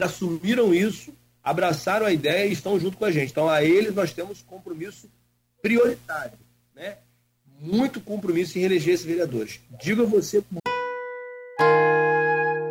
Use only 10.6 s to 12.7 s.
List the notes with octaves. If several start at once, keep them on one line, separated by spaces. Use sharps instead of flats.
B4
D#3 F4 G#5